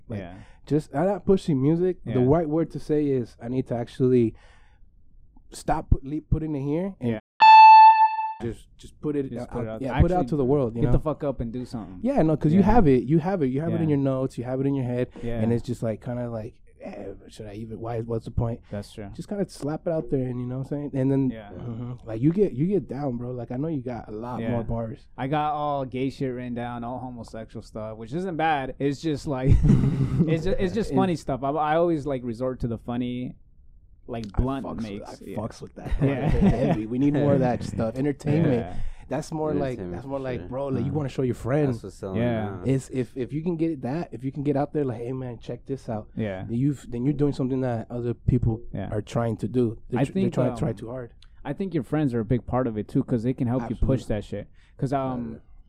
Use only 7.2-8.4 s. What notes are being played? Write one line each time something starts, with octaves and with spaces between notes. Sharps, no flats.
A5